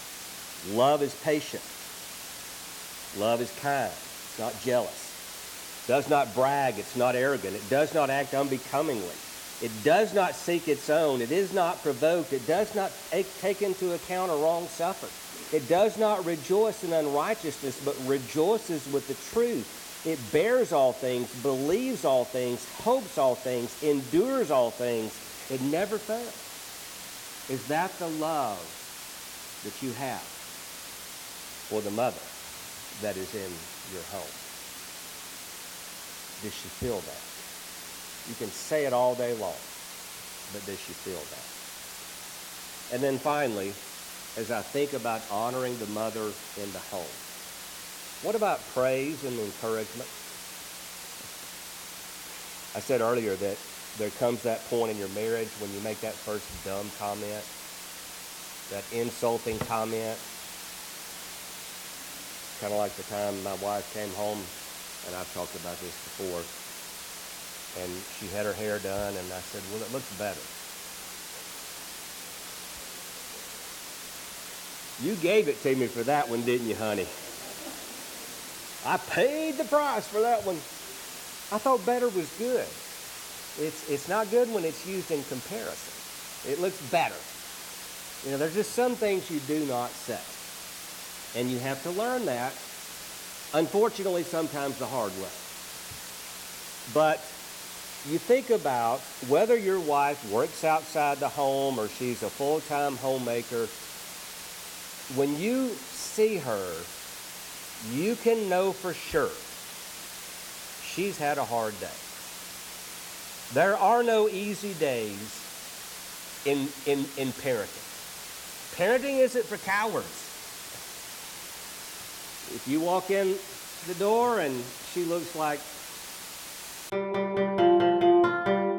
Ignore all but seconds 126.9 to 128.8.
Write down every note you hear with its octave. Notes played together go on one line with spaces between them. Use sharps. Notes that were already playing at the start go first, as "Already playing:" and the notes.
G3
G3
G3
F3
F3
F3
F4
G3